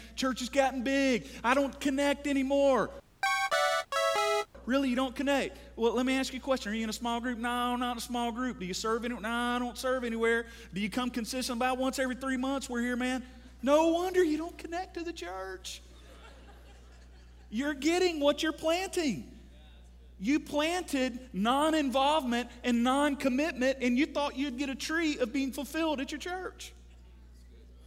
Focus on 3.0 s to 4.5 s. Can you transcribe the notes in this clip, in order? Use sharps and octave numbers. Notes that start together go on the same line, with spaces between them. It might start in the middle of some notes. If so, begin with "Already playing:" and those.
G5 C#6
D5 E5 F#5
C#5 E5
G#4 E5